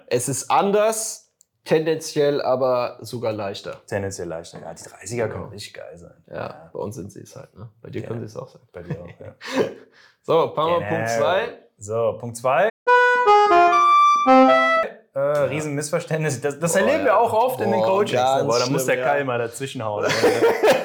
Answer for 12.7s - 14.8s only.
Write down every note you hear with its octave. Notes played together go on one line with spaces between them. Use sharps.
B4
G#4
F4
D6
C4
E5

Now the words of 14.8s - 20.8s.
Äh, ja. Riesenmissverständnis. Das, das Boah, erleben wir auch oft Boah, in den Coachings. Boah, da muss der ja. Kai mal dazwischenhauen.